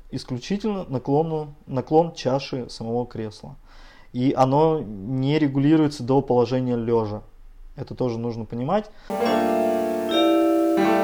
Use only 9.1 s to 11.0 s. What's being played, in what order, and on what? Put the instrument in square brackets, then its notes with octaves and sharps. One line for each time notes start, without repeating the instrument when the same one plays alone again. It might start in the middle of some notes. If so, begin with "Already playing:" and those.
Already playing: [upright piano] G3 A3 A#3
A#3
[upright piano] A3 [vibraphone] D4 F4 C5 E5
[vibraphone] E4 G4 D5 F5
[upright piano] G3
A3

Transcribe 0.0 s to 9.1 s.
исключительно наклон, наклон чаши самого кресла. И оно не регулируется до положения лежа. Это тоже нужно понимать.